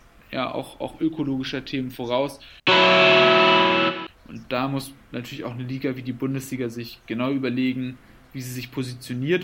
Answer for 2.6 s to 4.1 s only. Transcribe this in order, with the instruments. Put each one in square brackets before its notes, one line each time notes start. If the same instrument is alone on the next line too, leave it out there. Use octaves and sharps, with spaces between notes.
[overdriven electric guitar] F#3 E4